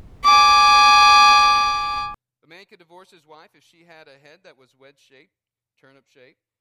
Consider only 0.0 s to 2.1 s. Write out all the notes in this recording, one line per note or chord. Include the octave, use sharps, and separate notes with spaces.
G#5 D6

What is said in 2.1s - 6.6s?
A man could divorce his wife if she had a head that was wedge shaped, turnip shaped,